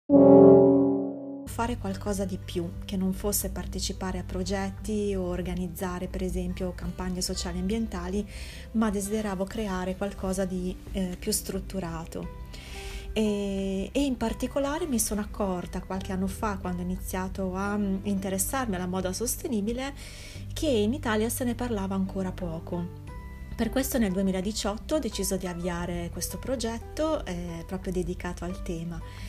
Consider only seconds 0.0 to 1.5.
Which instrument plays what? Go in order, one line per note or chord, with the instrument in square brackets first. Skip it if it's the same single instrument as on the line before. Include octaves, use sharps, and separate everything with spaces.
[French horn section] F2 C3 G3 C#4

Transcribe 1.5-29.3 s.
fare qualcosa di più, che non fosse partecipare a progetti o organizzare per esempio campagne sociali e ambientali, ma desideravo creare qualcosa di eh, più strutturato. E, e, in particolare mi sono accorta qualche anno fa, quando ho iniziato a mm, interessarmi alla moda sostenibile, che in Italia se ne parlava ancora poco. Per questo nel 2018 ho deciso di avviare questo progetto eh, proprio dedicato al tema,